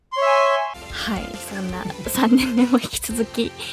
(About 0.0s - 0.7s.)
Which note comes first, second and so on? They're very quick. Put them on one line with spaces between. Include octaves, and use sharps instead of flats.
C6 C#5 E5 G#5